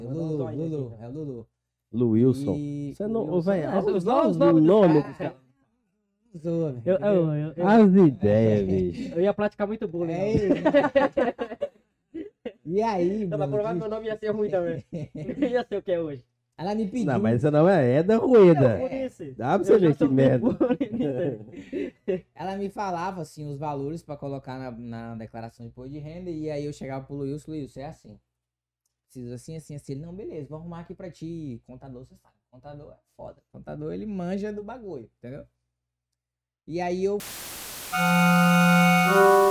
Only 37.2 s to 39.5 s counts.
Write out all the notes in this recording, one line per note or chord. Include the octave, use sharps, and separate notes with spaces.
F3 F#5 D#6 F6
G3 F#4